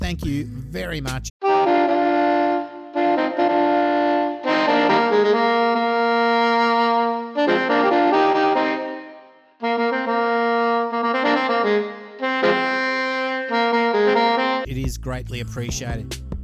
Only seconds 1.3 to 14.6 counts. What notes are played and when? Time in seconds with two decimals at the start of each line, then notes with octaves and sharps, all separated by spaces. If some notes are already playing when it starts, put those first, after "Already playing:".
1.44 D#4 G4
1.66 D4 F4
1.87 D4 F4
2.95 D4 F4
3.16 C4 D#4
3.38 D4 F4
3.49 D4 F4
4.46 C4 D#4
4.67 A#3 D4
4.89 D#3 G3 A#3
5.11 G#3
5.24 G#3
5.32 A#3
5.75 A#3
7.37 D4
7.47 F3 G#3 C4
7.69 A#3 D4
7.83 G4
7.90 D4 F4
8.12 D#4 G4
8.34 D#4 G4
8.55 C4 D#4
9.63 A#3
9.78 A#3
9.91 C4
10.06 A#3
10.92 A#3
11.03 A#3
11.14 C4
11.24 A#3 D4
11.35 C4
11.49 A#3
11.64 G#3
12.21 C4
12.43 F3 G#3 C4
13.51 A#3
13.72 A#3
13.93 G#3
14.07 C4
14.15 A#3
14.37 C4